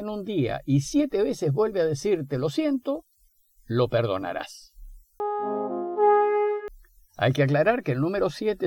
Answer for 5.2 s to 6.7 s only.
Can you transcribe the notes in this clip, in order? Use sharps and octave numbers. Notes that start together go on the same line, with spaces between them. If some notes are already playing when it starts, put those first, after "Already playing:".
Already playing: G#4
C3 G#3 C4
F4
G#4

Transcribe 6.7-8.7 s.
Hay que aclarar que el número siete